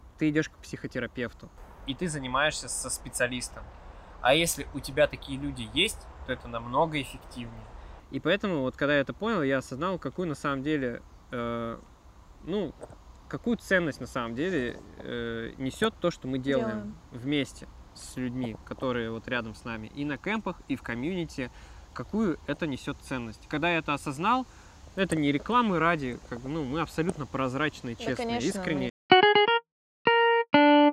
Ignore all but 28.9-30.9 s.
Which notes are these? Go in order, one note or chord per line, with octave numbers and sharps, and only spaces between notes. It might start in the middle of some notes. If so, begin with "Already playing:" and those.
F#4
G#4
G#4
A#4
A#4
D4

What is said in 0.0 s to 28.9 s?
ты идешь к психотерапевту. И ты занимаешься со специалистом. А если у тебя такие люди есть, то это намного эффективнее. И поэтому вот когда я это понял, я осознал, какую на самом деле, э, ну, какую ценность на самом деле э, несет то, что мы делаем, Делаем. вместе с людьми, которые вот рядом с нами, и на кемпах, и в комьюнити, какую это несет ценность. Когда я это осознал, это не рекламы ради, как бы, ну, мы абсолютно прозрачные, Да, честные, конечно, мы искренние.